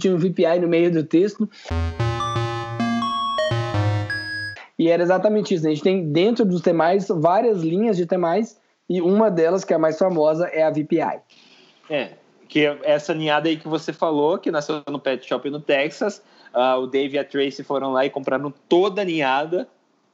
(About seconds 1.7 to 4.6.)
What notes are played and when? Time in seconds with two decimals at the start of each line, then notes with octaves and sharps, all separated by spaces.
1.71 E2
2.00 A#2
2.20 D6
2.36 A#2
2.80 A#3
3.02 C#6
3.38 D#5
3.51 A#2
3.74 G#2
4.10 G#6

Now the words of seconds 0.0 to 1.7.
Tinha um VPI no meio do texto